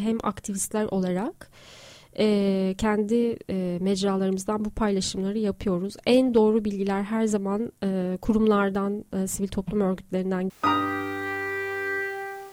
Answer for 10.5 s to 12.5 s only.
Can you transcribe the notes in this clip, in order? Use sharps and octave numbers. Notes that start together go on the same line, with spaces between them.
G2 G4 A#5 D#6 F6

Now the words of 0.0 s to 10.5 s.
hem aktivistler olarak e, kendi e, mecralarımızdan bu paylaşımları yapıyoruz. En doğru bilgiler her zaman e, kurumlardan, e, sivil toplum örgütlerinden